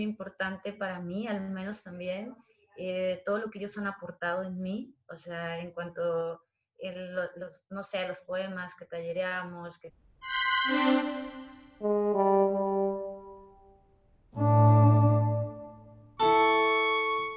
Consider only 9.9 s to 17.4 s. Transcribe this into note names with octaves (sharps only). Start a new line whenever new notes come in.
C6 F#6 G6 B6
C4 D4
G#3
G3
G3
A2 D4
E4 A4 C#6